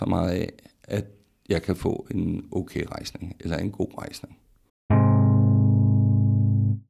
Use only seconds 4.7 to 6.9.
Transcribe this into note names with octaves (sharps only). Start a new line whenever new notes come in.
G#2 C3